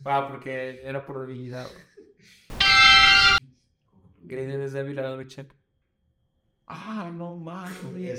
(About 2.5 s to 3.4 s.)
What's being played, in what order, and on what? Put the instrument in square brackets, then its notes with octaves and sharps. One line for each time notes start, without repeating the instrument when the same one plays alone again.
[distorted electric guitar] G4 [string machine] E6 C7
[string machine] F6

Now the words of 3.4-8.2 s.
Griden es débil a la lucha. Ah, no mames.